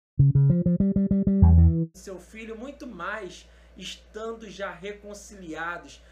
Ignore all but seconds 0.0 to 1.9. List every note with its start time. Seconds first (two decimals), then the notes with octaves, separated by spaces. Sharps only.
0.19 C#3
0.35 C#3
0.50 F3
0.66 F3
0.80 G3
0.96 G3
1.11 G3
1.27 G3
1.42 E2
1.58 E3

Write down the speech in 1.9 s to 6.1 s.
seu filho, muito mais estando já reconciliados,